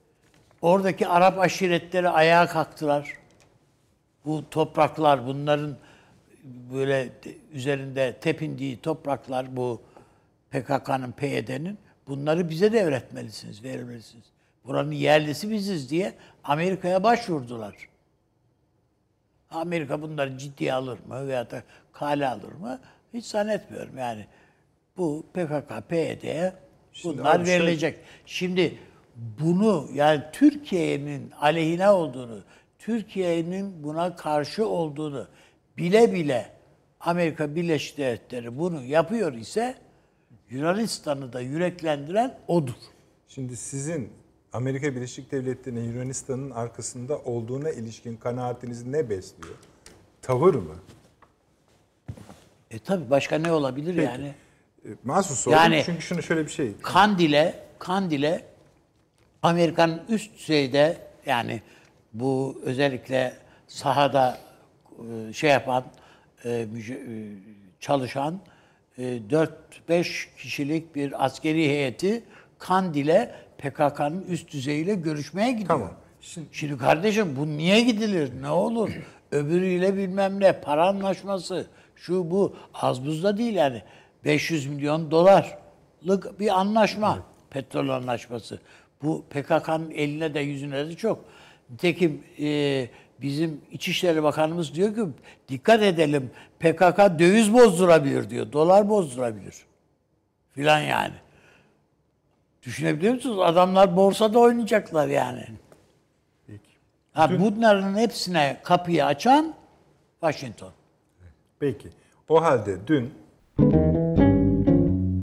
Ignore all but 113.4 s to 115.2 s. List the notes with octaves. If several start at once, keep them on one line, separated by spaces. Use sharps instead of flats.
D3 G#3 B3
E2 D#3
E3
G#1 G2 D3 C#4
G#1 D#3 F3 C#4
F#2